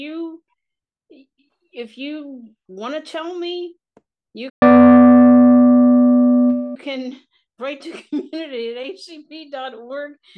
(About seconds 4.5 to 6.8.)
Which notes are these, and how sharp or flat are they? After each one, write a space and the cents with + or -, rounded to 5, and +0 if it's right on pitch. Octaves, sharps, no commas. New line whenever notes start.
B3 +5 D5 +0